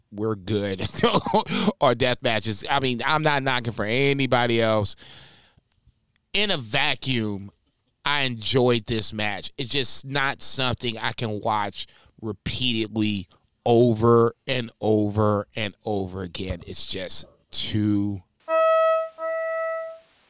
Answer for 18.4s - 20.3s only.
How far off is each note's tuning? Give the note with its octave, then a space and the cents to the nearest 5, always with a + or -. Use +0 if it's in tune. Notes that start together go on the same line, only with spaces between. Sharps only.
E5 -35
E5 -20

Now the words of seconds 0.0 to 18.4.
we're good on death matches. I mean, I'm not knocking for anybody else. In a vacuum, I enjoyed this match. It's just not something I can watch repeatedly over and over and over again. It's just too